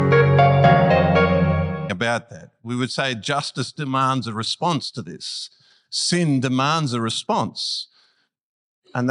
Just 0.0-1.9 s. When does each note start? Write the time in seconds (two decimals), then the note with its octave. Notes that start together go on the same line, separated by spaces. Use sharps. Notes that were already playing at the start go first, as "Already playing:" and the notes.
Already playing: F#2 C#3 F#3
0.12 A#4 C#5
0.39 C#5 F5
0.64 F2 D#3 F#3 C#5 F5
0.90 C5 D#5
1.15 A#4 C#5